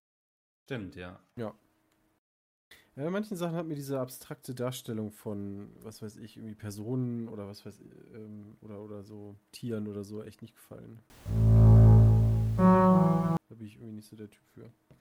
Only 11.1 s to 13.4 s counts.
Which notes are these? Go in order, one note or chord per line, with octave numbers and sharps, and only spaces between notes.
A1
F#3
E3